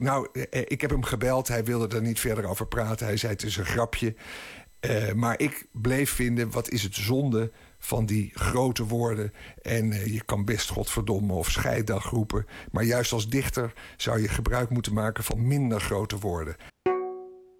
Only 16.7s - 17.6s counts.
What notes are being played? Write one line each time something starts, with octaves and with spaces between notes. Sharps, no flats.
F#4